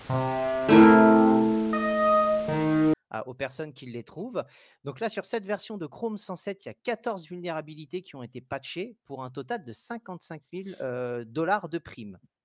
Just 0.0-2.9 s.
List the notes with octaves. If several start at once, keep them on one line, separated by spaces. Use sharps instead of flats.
C3
A3 E4 A#4
D#5
D#3